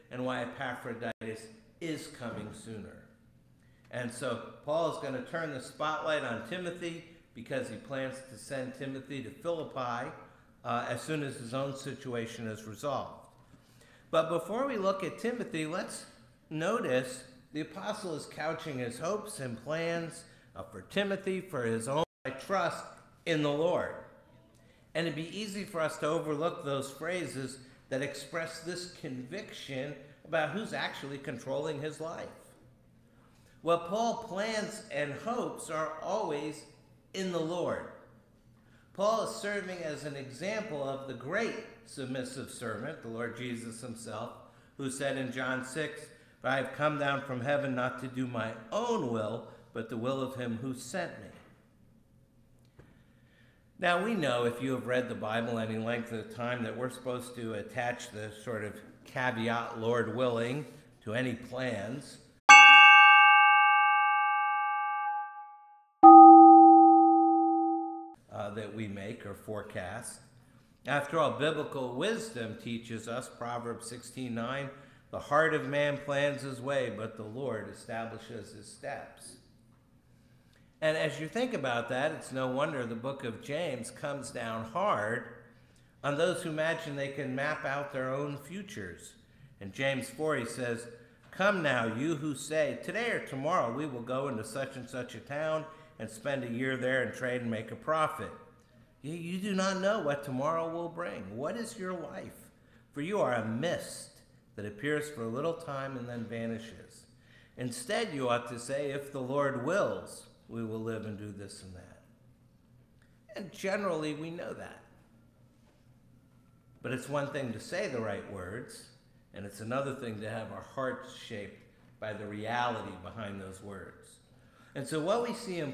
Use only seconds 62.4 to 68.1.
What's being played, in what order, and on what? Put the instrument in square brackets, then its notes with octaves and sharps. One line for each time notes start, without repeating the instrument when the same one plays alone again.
[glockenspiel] G#5 D6 G6 C#7 E7 F7
[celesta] E4 G5 G#5 D#6